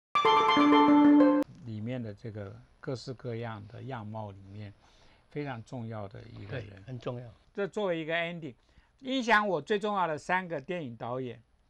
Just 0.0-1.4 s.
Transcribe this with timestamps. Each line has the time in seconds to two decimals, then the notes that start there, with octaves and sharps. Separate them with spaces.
0.15 D6
0.25 A4 C6
0.37 D6
0.41 A4
0.48 C6
0.57 D4 D6
0.72 A4 C6
0.88 D4
1.04 D4
1.20 C5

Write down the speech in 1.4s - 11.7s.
里面的这个各式各样的样貌里面非常重要的一个人，很重要。这作为一个 ending。影响我最重要的三个电影导演，